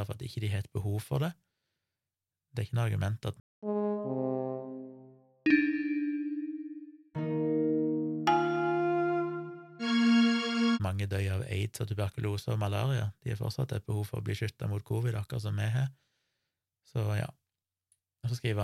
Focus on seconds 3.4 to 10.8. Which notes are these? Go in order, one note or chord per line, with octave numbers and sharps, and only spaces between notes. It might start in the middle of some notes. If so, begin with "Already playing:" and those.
G#3
C3
D4 D#4
D#3 A#3 D#4
F4 G#5
A#3 C#6 F6 G#6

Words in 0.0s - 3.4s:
for at ikke de har et behov for det. Det er ikke noe argument at